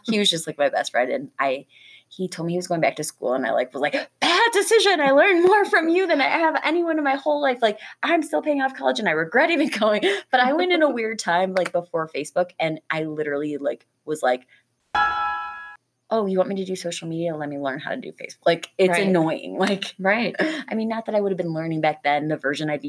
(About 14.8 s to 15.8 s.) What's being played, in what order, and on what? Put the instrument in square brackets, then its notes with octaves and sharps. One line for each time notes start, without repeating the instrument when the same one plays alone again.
[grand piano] G#5 B5 E6 F6 G#6